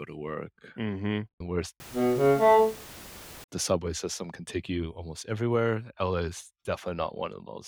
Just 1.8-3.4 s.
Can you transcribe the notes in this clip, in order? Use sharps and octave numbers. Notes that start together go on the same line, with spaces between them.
B2
C#3
A3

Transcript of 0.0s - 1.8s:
to work. Mm-hmm. Whereas